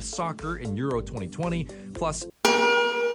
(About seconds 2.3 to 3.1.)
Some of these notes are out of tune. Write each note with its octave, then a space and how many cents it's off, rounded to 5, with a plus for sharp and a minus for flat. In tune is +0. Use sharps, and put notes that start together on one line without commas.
A#4 +40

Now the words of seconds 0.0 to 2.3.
soccer in Euro 2020. Plus,